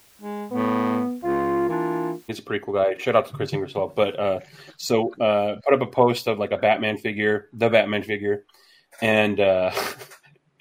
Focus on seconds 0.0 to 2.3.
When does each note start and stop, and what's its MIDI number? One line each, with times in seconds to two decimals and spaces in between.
0.21 0.46 56
0.51 1.02 45
0.51 1.16 59
1.24 1.65 37
1.24 1.69 65
1.69 2.12 52
1.69 2.13 58
1.69 2.13 62
1.69 2.13 65